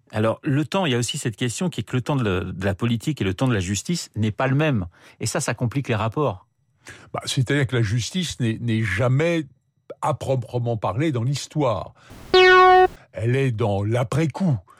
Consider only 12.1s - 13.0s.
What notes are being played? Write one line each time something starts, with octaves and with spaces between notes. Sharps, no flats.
F#4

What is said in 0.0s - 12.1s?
Alors le temps, il y a aussi cette question qui est que le temps de la politique et le temps de la justice n'est pas le même. Et ça, ça complique les rapports. Bah, C'est-à-dire que la justice n'est jamais à proprement parler dans l'histoire.